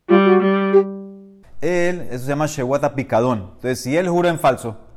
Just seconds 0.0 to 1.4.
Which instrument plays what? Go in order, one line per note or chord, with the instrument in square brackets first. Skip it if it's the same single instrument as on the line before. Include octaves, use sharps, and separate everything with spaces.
[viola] G3 [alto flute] F4
[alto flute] F#4
[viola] G3
[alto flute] G4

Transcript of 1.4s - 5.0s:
Él, eso se llama Shehuata picadón. Entonces, si él jura en falso,